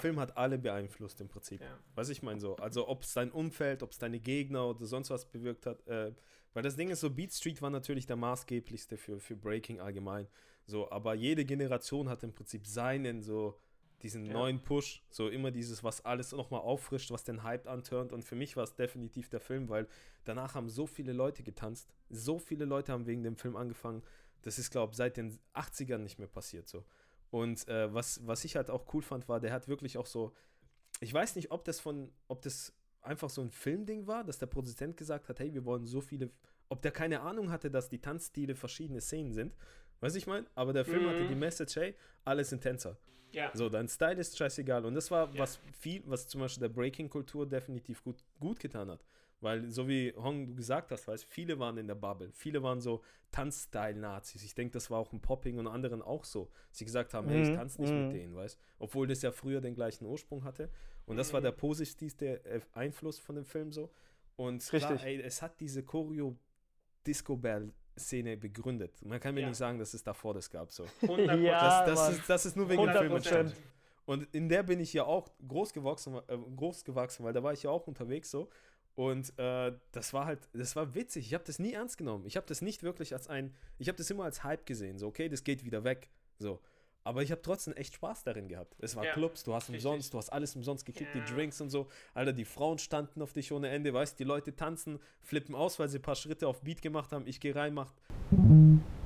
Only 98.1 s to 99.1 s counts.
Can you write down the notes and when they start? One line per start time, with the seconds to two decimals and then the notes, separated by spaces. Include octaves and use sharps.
98.32 G3
98.38 F#3
98.44 A2
98.50 D#3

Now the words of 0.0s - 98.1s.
Film hat alle beeinflusst im Prinzip. Ja. Was ich meine so, also ob es dein Umfeld, ob es deine Gegner oder sonst was bewirkt hat, äh, weil das Ding ist so, Beat Street war natürlich der maßgeblichste für, für Breaking allgemein, so, aber jede Generation hat im Prinzip seinen so, diesen Ja. neuen Push, so immer dieses, was alles nochmal auffrischt, was den Hype antörnt und für mich war es definitiv der Film, weil danach haben so viele Leute getanzt, so viele Leute haben wegen dem Film angefangen, das ist, glaube ich, seit den 80ern nicht mehr passiert so. Und äh, was, was ich halt auch cool fand, war, der hat wirklich auch so, ich weiß nicht, ob das von, ob das einfach so ein Filmding war, dass der Produzent gesagt hat, hey, wir wollen so viele, ob der keine Ahnung hatte, dass die Tanzstile verschiedene Szenen sind. Weißt du, ich meine? Aber der Film Mhm. hatte die Message, hey, alle sind Tänzer. Ja. So, dein Style ist scheißegal. Und das war Ja. was viel, was zum Beispiel der Breaking-Kultur definitiv gut, gut getan hat. Weil, so wie Hong du gesagt hast, weißt viele waren in der Bubble. Viele waren so Tanzstyle-Nazis. Ich denke, das war auch im Popping und anderen auch so. Sie gesagt haben, hey, ich Mhm, tanze nicht mhm. mit denen, weißt Obwohl das ja früher den gleichen Ursprung hatte. Und das war der positivste Einfluss von dem Film so. Und klar, Richtig. ey, es hat diese Choreo-Disco-Bell-Szene begründet. Man kann mir Ja. nicht sagen, dass es davor das gab. So. 100%. Ja, Das, das, ist, das ist nur wegen dem Film 100%. entstanden. Und in der bin ich ja auch groß gewachsen, äh, groß gewachsen, weil da war ich ja auch unterwegs so. Und äh, das war halt, das war witzig. Ich habe das nie ernst genommen. Ich habe das nicht wirklich als ein, ich habe das immer als Hype gesehen. So, okay, das geht wieder weg. So. Aber ich habe trotzdem echt Spaß darin gehabt. Es war Ja, Clubs, du hast richtig. umsonst, du hast alles umsonst gekriegt, Ja. die Drinks und so. Alter, die Frauen standen auf dich ohne Ende, weißt die Leute tanzen, flippen aus, weil sie ein paar Schritte auf Beat gemacht haben. Ich gehe rein, mach